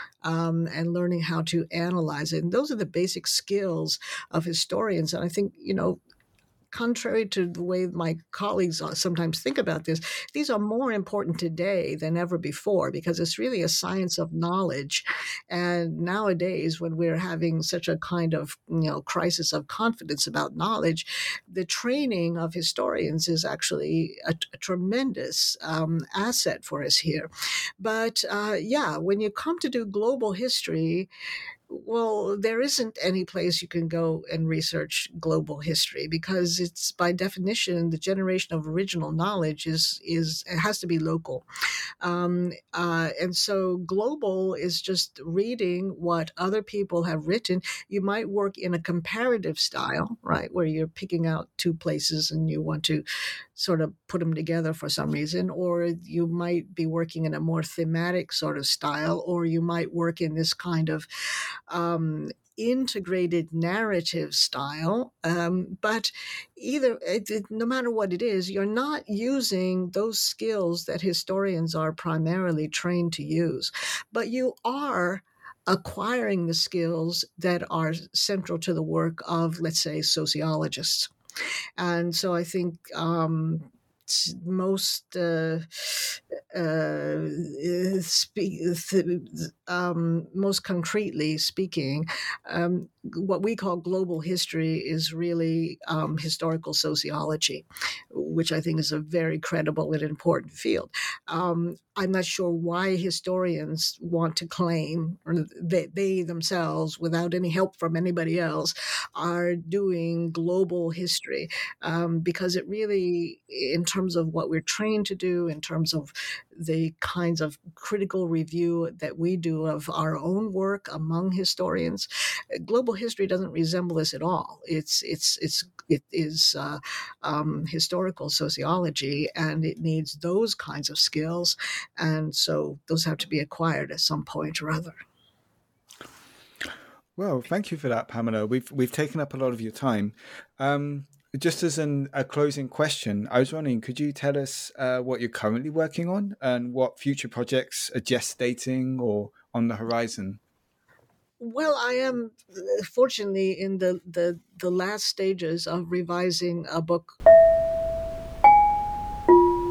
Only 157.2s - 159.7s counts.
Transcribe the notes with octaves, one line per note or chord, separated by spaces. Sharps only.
E5
G#5
F4